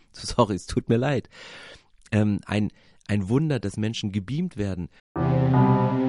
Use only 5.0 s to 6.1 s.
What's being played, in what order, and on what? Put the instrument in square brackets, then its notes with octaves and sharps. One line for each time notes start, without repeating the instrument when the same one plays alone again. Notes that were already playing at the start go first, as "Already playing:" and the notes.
[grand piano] E2 [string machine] C3
[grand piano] B2 G3